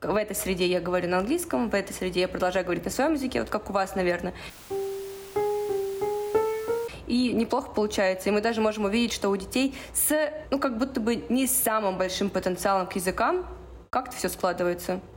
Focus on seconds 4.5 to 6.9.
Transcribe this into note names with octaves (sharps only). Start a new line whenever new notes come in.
G4
G#4
G4
G#4
A4
A#4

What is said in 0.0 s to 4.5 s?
В этой среде я говорю на английском, в этой среде я продолжаю говорить на своем языке, вот как у вас, наверное.